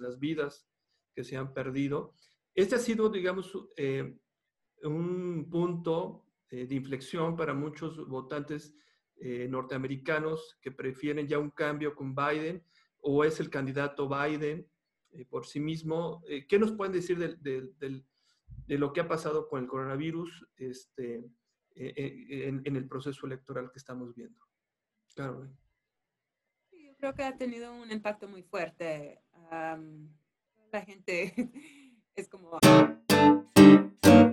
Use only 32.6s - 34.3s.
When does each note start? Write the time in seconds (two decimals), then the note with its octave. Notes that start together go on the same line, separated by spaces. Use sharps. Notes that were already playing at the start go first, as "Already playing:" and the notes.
32.63 C3 D#3 F#3 A3 D#4
33.10 G2 D3 A3
33.56 D2 D3 G3 C4 D#4
34.03 G2 D#3 F#3 A#3